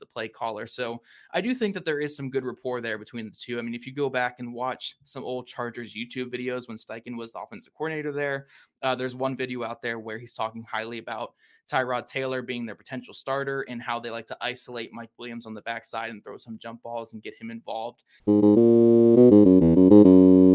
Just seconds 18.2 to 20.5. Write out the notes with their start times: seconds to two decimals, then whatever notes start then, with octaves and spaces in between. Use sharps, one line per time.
18.27 G#2
18.42 G#2
18.56 A#2
19.16 B2
19.31 G#2
19.45 F#2
19.61 E2
19.76 F#2
19.90 G#2
20.05 F#2